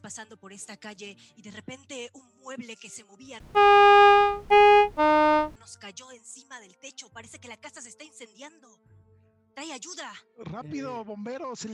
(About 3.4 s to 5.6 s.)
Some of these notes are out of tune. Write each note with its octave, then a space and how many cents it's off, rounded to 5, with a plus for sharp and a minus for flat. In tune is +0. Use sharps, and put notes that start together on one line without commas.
G#4 -35
G#4 -10
D#4 -40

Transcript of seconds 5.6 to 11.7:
nos cayó encima del techo. Parece que la casa se está incendiando. Trae ayuda. Rápido, Eh. bomberos, el